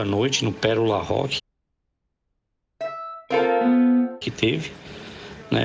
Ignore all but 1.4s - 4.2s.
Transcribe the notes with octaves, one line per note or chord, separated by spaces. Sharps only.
E5
C4 F4 A4 A#4 F5
B3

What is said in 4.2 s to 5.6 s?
que teve. Né?